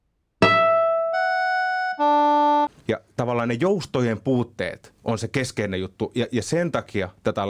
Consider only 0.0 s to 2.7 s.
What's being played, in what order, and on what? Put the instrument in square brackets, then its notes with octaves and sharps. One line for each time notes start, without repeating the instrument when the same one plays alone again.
[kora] E5
[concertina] F#5
D4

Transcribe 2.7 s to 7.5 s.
ja tavallaan ne joustojen puutteet on se keskeinen juttu, ja, ja sen takia tätä on